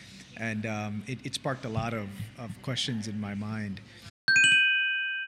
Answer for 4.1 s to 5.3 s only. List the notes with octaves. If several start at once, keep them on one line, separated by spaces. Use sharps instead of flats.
G6
D#7
F#7
D#7